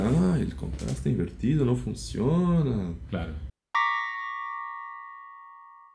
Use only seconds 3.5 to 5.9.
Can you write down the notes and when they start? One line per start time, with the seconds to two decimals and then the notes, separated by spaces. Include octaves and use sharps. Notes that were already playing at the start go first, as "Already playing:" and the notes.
3.75 A#5 C#6 D6 A#6 B6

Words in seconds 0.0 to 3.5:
ah, el contraste invertido no funciona. claro.